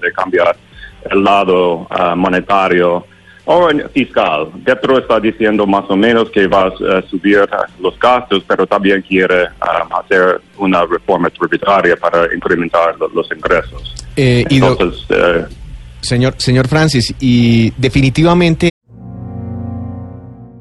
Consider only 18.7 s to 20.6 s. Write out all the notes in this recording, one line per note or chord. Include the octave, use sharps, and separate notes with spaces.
A#1 F#2 B2 F#3 A#3 C4